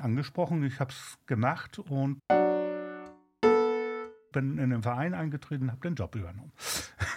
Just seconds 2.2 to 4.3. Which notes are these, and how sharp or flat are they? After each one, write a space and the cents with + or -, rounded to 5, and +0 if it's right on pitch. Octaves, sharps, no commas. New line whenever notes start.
F#3 +0 D4 +10 F#5 +0
B3 -25 A4 +0